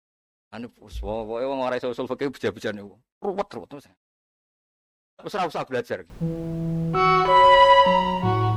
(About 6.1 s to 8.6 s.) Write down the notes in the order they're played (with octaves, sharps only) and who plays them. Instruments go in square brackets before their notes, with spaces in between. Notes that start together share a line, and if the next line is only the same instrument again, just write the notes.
[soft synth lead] E3
[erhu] F#4 [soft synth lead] E6
[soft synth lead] C#5 [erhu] B5
[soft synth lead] F#3 [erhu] A#5
[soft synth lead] A2 [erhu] F#4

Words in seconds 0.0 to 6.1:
Anu pokoke wong ora iso usul fikih beja-bejane. Ruwet ruwet terus. Wis ora usah belajar.